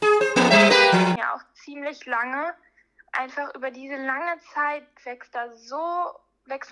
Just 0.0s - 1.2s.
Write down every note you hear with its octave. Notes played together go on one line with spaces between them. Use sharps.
G#4
C5
F2 A#3
G3 C5 E5
A#3 G4 B4
F3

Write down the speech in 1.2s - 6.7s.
ja auch ziemlich lange. Einfach über diese lange Zeit wächst da so, wächst